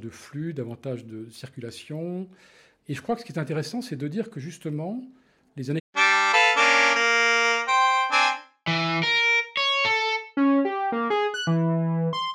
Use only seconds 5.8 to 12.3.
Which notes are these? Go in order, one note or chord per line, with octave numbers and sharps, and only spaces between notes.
G3 D4
A4 B4 F5
A#3 C#4 D4
A#3
C5 G5
C4 D4 G#5
E3
A#4
C#5
A4
C#4
G4
A#3
G#4
F#6
E3
C6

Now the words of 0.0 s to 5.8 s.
de flux, davantage de circulation. Et je crois que ce qui est intéressant, c'est de dire que justement, les années